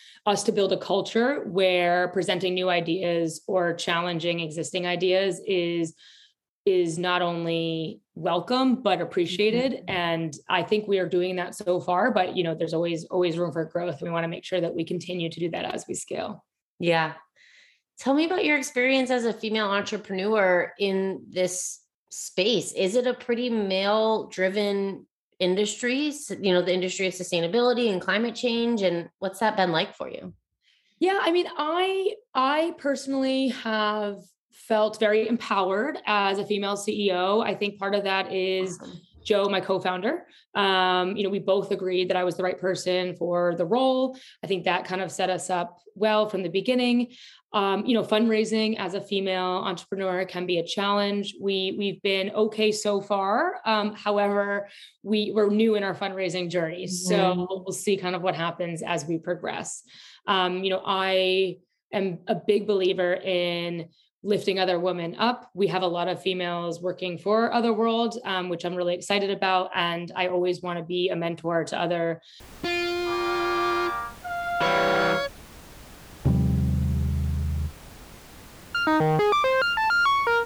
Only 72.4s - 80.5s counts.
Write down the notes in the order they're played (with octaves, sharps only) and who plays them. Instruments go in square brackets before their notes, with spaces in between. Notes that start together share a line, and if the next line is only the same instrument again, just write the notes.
[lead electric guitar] F4
[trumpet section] G3 A#3 D6
F5
[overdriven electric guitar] E3 G3 [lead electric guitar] C#5
[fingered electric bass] D#2 C3 F3 G3
[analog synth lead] F6
D#4
D#3
G#4
D6
C5
F6
A5
F6
C#6
A#4